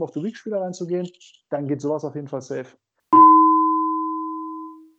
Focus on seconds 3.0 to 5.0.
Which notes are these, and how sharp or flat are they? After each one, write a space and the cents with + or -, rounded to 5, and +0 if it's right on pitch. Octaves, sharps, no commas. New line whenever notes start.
D#4 +40 B5 +45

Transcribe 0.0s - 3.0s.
of the Week Spieler reinzugehen, dann geht sowas auf jeden Fall safe.